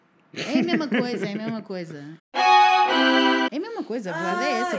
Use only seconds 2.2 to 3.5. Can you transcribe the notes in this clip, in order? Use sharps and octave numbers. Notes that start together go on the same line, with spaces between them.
F#4 G#5 D#6
C4 E4 G4 F#6 G6